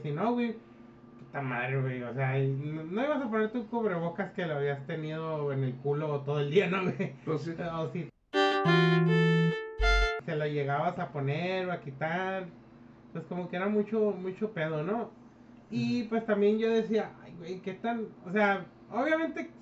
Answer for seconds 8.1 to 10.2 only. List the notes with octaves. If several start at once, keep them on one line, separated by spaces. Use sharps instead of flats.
D4 G4
E3 F4 F#4
A4
F#1 A4 F5